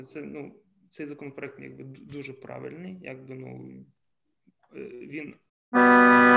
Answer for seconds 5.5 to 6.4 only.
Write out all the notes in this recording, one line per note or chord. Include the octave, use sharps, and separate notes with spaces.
B2 G3 B3